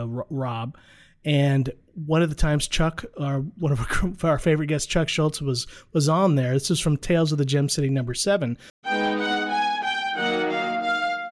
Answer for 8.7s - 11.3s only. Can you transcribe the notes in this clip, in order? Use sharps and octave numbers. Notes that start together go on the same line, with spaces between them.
G#3 B3 D#4 G5
F#5
G#5
G5
D#3 F#3 A#3 D#4 F#5
F5
F5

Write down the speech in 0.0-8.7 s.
uh, Rob. And one of the times Chuck, our, one of our, our favorite guests, Chuck Schultz, was was on there. This is from Tales of the Gem City number seven.